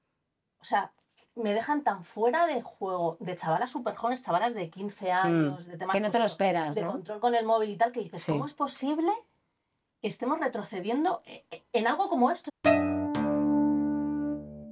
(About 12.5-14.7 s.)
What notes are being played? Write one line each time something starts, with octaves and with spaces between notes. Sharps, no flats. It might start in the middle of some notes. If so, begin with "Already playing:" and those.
F#2 D4 D#5 E5
D2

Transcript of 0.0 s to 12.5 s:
o sea, me dejan tan fuera de juego de chavalas súper jóvenes, chavalas de 15 años, de temas Mm. Que no te lo esperas, de ¿no? control con el móvil y tal, que dices, Sí. ¿cómo es posible que estemos retrocediendo e- e- en algo como esto?